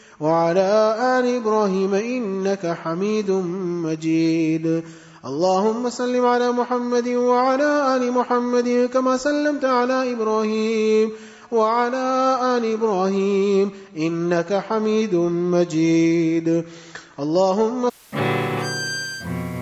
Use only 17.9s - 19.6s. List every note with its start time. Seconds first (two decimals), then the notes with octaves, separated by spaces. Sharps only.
18.14 A#2 D3 E3 F#3 G3
18.61 G6
19.21 F2 B2